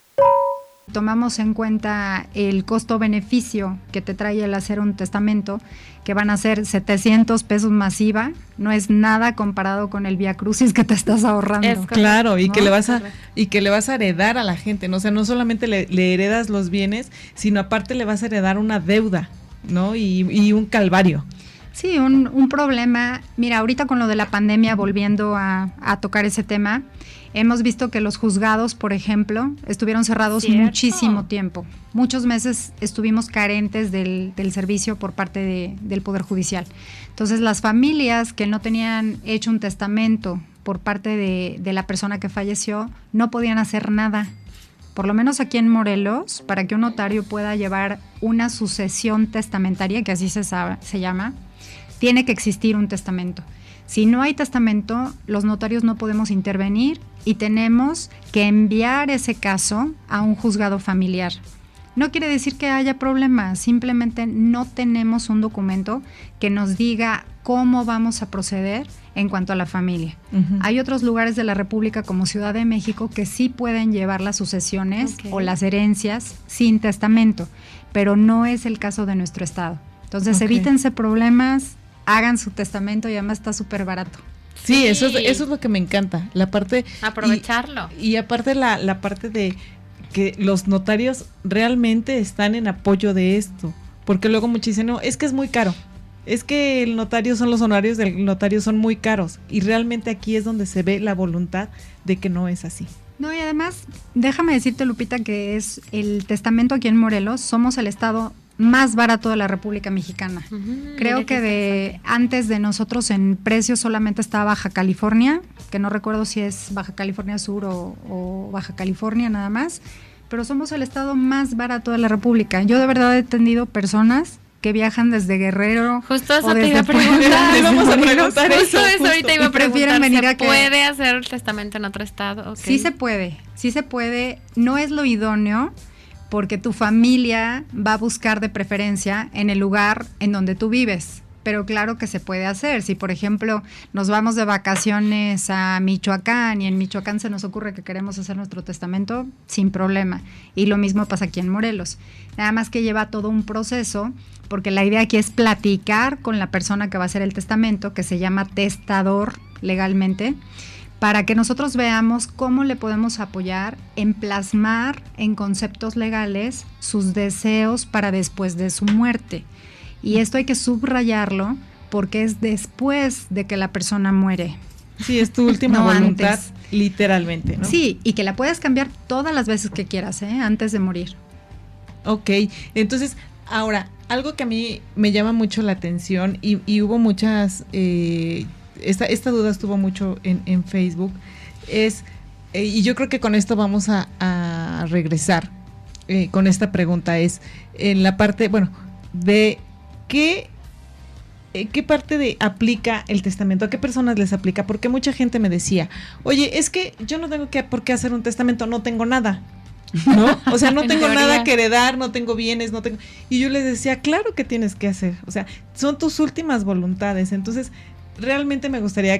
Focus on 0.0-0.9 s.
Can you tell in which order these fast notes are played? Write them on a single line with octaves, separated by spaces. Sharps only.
C#5 B5 A#5